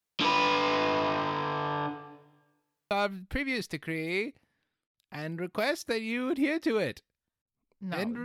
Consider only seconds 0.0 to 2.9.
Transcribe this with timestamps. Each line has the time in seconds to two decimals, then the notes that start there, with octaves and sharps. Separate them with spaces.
0.21 D3 B4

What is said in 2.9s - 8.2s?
our previous decree and request that you adhere to it. No,